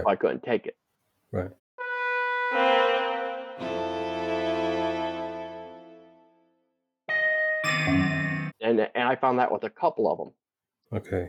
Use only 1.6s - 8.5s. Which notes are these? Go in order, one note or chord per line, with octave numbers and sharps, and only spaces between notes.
B4
A#3 C4
F2 E4 A4
D#5
D#3 B3 C4 D6 A6 D#7
F#2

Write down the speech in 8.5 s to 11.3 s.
And and I found that with a couple of them. Okay.